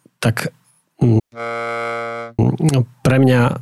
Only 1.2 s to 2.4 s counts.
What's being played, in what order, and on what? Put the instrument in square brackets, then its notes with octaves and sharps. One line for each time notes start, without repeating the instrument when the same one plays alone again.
[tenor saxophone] A#2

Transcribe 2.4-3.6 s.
pre mňa